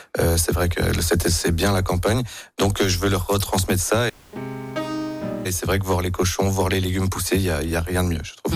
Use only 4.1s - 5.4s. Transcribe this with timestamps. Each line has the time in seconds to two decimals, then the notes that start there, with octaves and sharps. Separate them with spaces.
4.33 C3 G#3
4.76 D#4
5.21 B1 A#2 G3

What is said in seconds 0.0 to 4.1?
euh, c'est vrai que c'est bien la campagne. Donc, euh, je veux leur retransmettre ça.